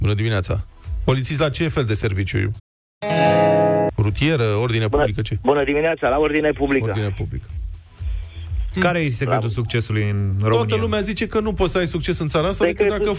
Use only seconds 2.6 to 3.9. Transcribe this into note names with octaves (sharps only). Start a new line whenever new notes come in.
G#3
E3
C#3
G#2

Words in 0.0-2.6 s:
Bună dimineața. Polițist la ce fel de serviciu?